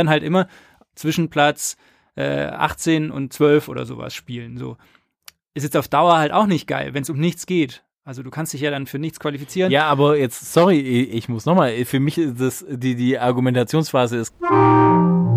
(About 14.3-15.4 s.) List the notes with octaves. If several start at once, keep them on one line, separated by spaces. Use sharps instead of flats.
F4
A#2 D#4 G4
F3
A#2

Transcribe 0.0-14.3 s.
dann halt immer zwischen Platz äh, 18 und 12 oder sowas spielen. So ist jetzt auf Dauer halt auch nicht geil, wenn es um nichts geht. Also du kannst dich ja dann für nichts qualifizieren. Ja, aber jetzt, sorry, ich muss nochmal, für mich ist das, die, die Argumentationsphase ist